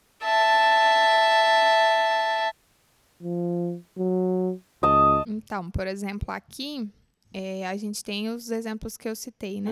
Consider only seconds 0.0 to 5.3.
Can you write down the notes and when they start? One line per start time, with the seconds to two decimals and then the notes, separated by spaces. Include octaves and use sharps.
0.24 E5 A5
3.23 F3
3.98 F#3
4.83 C#2 D#5 A5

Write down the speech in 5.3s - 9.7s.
Então, por exemplo, aqui é, a gente tem os exemplos que eu citei, né?